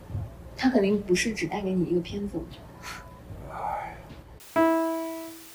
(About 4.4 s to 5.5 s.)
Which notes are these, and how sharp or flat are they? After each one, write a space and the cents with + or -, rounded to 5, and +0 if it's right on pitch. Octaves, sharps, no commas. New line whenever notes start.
E4 -15